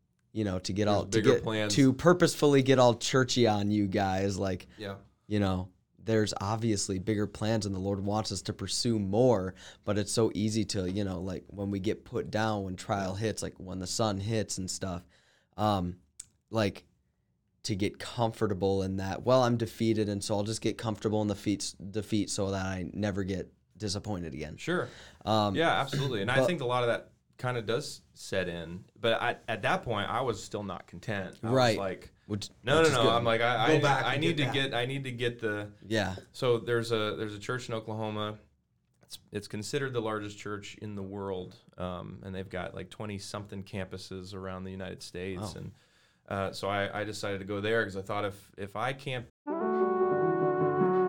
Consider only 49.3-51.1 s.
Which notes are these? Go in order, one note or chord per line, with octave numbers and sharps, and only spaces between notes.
D4
G3 E4
A3 F#4
G3
G3
D3
E3
D3
D3
F#3